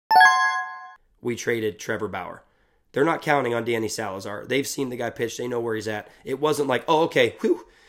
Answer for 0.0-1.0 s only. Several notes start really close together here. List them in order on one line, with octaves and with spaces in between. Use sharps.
A5 F#5 G#6 C6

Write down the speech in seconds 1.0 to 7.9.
we traded Trevor Bauer. They're not counting on Danny Salazar. They've seen the guy pitch. They know where he's at. It wasn't like, oh, okay, whew,